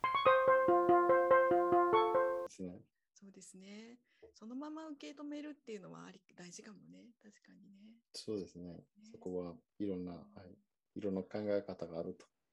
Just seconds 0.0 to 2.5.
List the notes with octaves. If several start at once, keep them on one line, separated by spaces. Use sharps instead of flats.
C6
C#6
C5 D#6
C5
F4
F4
C5
C5
F4
F4
A4 C#6
C5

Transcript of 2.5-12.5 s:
すすね。そうですね。そのまま受け止めるっていうのはあり大事かもね。確かにね。そうですね。ねそこはいろんな、はい、いろんな考え方がある